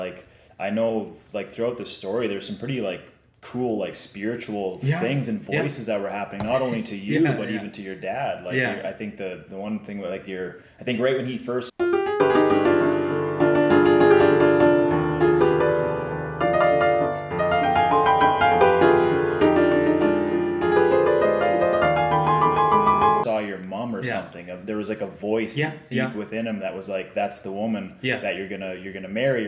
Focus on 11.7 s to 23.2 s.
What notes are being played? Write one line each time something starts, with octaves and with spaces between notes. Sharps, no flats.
F4
G4
G#4
G1 G4 B4
G#4
D#4 G4
G2 D#4 G4
D4 F4
G1
D3
G1 D4 F4
D4
G2 F4 G#4
F4 G#4
G1 F4 G#4
G4
D4 F4
D3
D4 F4
F1 D4 F4
D#2
F3 F4 G#4
G4 B4
D3
B4 D5
F1
D#2
F3 D5 F5
D#5
D5 F5
D3
D5 F5
G1
F2
D#5
F5
G1 G5
F5 G#5
D3 G#5 C6
G5 B5
G1 G5 B5
F5 G#5
F2
G4 B4
G1 F4 G#4
D3
F2 D#4 G4
D4 F4
D3 D4
D#4
G#3 D4 F4
F3
F2 F4 G#4
G#4
G4 B4
D3 G#4 C5
B4 D5
G#3 C5 D#5
D5 F5
F3
C5 D#5
D#5
D#2 D5 F5
F5 G#5
D#3 G5 B5
G#5 C6
D#2 B5 D6
G#5 C6
G#3 B5 D6
B5 D6
G#5 C6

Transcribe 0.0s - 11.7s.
Like, I know, like throughout the story, there's some pretty like cool like spiritual yeah. things and voices yeah. that were happening not only to you yeah, but even to your dad. Like i think the the one thing like your i think right when he first